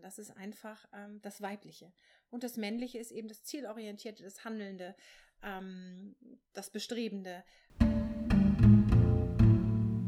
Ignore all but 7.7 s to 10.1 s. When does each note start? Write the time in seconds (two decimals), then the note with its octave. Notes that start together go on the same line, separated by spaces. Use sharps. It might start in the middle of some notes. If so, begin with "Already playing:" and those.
7.80 A3 D4
8.30 D2 G3
8.59 A2 G#3
8.89 A#1 F2
9.39 A2 F#3